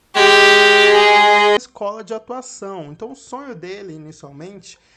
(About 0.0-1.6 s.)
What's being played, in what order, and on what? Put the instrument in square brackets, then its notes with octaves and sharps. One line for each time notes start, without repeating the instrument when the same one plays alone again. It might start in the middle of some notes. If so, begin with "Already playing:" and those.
[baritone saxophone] G#3 [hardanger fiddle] G4
[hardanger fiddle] G#4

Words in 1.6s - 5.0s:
escola de atuação. Então o sonho dele inicialmente